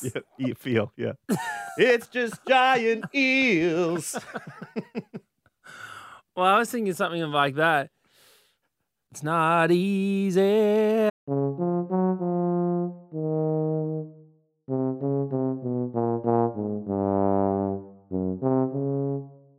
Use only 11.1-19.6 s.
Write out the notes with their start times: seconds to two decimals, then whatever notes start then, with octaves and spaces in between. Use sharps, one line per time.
11.27 C#3
11.59 F3
11.90 F#3
12.20 F3
13.14 D#3
14.69 C3
15.01 C#3
15.31 C3
15.63 B2
15.94 A#2
16.24 A#2
16.55 G#2
16.87 G2
18.11 F#2
18.42 C3
18.73 C#3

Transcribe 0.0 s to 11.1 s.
Yeah, you feel, yeah. it's just giant eels. Well, I was thinking something like that. It's not easy.